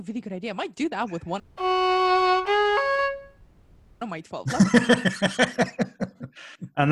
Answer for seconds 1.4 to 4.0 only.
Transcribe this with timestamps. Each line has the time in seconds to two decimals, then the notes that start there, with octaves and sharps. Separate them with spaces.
1.61 F#4
2.48 G#4
2.77 C#5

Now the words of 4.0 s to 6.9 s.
of my 12 lemons. and